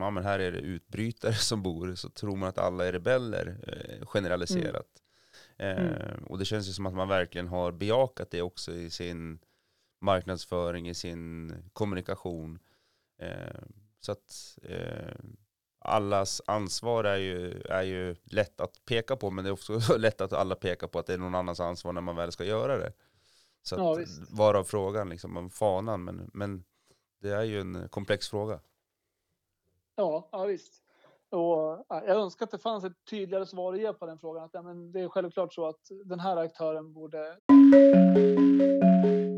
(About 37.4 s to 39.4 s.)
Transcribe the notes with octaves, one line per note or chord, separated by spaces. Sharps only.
C#4
C#5
F#3
G#4
C#4
C#5
F#3
G#4